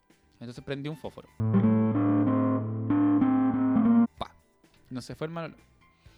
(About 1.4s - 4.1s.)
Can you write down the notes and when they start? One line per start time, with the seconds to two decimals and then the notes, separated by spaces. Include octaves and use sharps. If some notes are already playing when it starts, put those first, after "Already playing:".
Already playing: A2
1.54 G3
1.63 A3
1.95 D4
2.27 C4
2.90 D4
3.21 C4
3.53 C4
3.75 A3
3.85 A#3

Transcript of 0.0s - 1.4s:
Entonces prendió un fósforo.